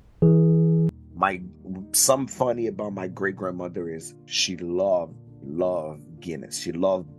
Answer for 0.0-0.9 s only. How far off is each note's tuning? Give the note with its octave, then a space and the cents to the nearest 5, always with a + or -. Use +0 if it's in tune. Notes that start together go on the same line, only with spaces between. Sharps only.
E3 -20 G#4 +0